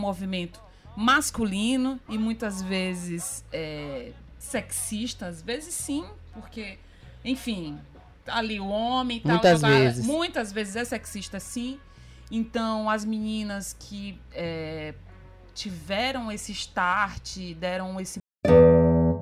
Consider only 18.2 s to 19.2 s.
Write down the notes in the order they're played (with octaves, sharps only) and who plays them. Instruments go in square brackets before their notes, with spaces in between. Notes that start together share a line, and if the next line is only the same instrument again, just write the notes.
[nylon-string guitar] E2 D5